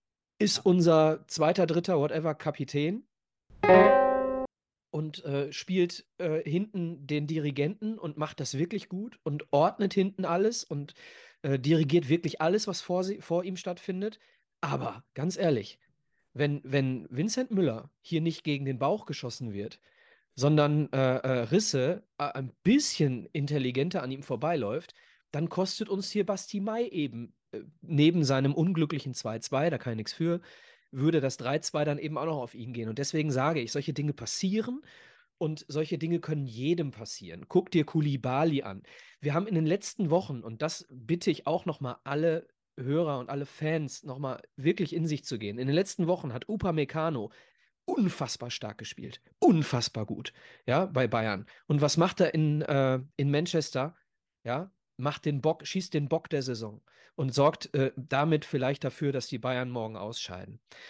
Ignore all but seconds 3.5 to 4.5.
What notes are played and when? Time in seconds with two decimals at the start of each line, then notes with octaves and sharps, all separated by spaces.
3.63 G#4
3.69 F#3
3.74 G#3
3.79 G4
3.84 C4